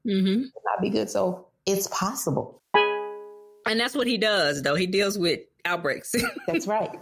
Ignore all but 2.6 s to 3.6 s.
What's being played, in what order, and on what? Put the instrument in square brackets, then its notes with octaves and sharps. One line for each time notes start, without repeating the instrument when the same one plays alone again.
[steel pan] G#4 G#5 B5